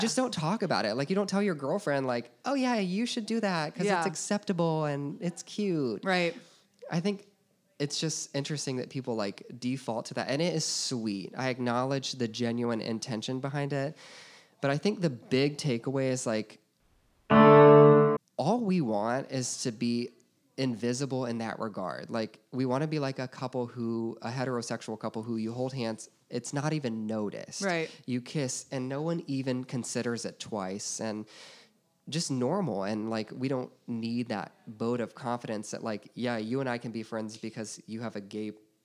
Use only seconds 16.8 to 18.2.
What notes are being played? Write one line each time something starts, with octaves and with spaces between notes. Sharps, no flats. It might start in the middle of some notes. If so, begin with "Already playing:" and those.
D3 A3